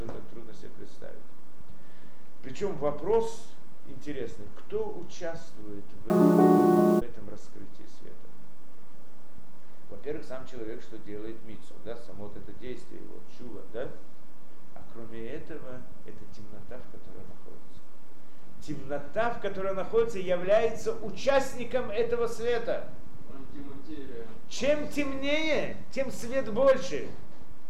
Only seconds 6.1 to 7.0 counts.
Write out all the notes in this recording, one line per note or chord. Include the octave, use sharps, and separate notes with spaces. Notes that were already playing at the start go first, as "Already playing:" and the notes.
Already playing: F3 G#3 F#4
D4
F#4
F3
G#3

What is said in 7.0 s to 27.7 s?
этом раскрытии света? Во-первых, сам человек, что делает мицу, да, само вот это действие его, чува, да? А кроме этого, это темнота, в которой он находится. Темнота, в которой он находится, является участником этого света. Чем темнее, тем свет больше.